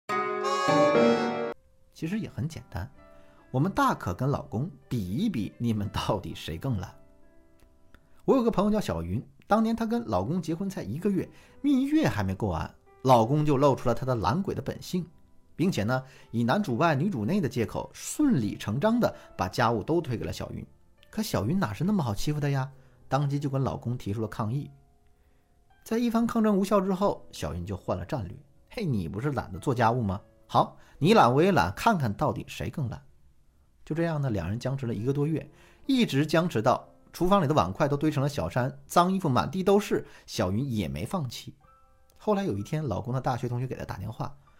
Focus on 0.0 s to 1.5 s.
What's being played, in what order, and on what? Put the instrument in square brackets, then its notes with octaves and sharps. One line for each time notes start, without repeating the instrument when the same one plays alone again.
[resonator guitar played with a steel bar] G#3 F#4
[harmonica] G#4 C#5
[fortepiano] D#3 [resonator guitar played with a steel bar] D4
[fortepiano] A#3 [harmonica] F#4 E5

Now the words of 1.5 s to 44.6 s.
其实也很简单，我们大可跟老公比一比，你们到底谁更懒。我有个朋友叫小云，当年她跟老公结婚才一个月，蜜月还没过完，老公就露出了他的懒鬼的本性。并且呢，以男主外女主内的借口，顺理成章的把家务都推给了小云。可小云哪是那么好欺负的呀？当即就跟老公提出了抗议。在一番抗争无效之后，小云就换了战略。嘿，你不是懒得做家务吗？好，你懒我也懒，看看到底谁更懒。就这样呢，两人僵持了一个多月，一直僵持到厨房里的碗筷都堆成了小山，脏衣服满地都是，小云也没放弃。后来有一天，老公的大学同学给他打电话。